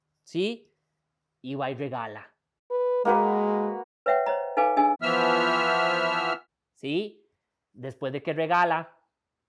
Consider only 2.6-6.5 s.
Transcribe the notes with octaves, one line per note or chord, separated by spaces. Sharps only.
B4
G#3 A#3 F#4 B4
B4 C#5 E5 F#5 G5
C5 C#5 D#5 A#5
D#4 A4 B4 F5 G#5 D6
D4 G#4 D#5 G#5 E6
E3 F3 B3 E5 E6 F6